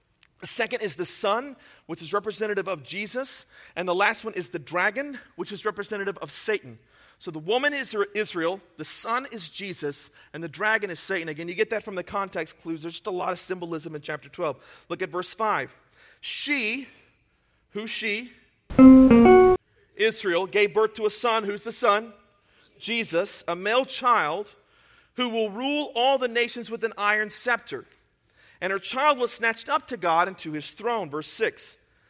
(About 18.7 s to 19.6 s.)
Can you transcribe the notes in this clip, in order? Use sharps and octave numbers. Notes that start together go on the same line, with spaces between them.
C4
A#3
F#4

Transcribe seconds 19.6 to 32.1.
Israel, gave birth to a son. Who's the son? Jesus, a male child who will rule all the nations with an iron scepter. And her child was snatched up to God and to his throne. Verse 6.